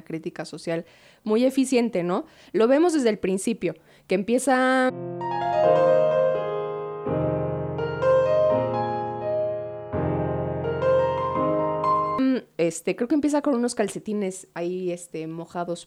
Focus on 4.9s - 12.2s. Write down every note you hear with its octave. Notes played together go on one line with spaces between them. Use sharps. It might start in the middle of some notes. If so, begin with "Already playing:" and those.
Already playing: C3 F3
A#5
G#5
F5
D#5
D#3 A#3 D#4 C5
C5
D#5
C5
G#4
F2 C3 D#3 G#3 C4
A#4
C5
D#5
A#2 G#3 C4 A#5
G#5
D#5
F2 C3 D#3 G#3
A#4
C5
A#5
C6
D#3 G#3 C4 D#4 C6
A#5
C6